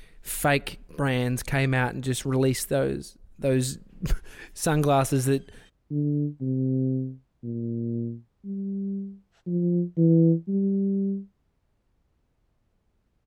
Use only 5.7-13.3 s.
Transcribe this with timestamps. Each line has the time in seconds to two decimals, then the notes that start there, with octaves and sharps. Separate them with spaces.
5.91 D3
6.42 C3
7.44 A#2
8.45 G3
9.47 F3
9.97 E3
10.48 G3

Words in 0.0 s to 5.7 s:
fake brands came out and just released those those sunglasses that